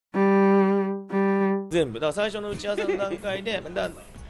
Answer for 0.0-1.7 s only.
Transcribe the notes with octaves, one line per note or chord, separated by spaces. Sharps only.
G3
G3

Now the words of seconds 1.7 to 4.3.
全部。だから最初の打ち合わせの段階でだ